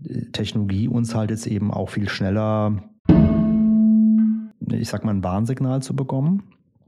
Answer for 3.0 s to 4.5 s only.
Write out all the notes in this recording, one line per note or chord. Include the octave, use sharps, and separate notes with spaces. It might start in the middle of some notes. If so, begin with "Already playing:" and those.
A3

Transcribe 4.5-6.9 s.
ich sag mal, ein Warnsignal zu bekommen